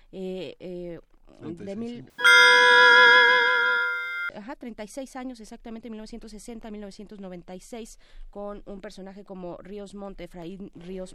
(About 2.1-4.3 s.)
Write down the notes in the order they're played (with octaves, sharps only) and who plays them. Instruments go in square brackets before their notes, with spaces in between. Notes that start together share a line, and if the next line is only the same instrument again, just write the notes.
[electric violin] B4 G#6 [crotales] F6 G6 C7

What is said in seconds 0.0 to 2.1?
eh, eh, 36 de mil,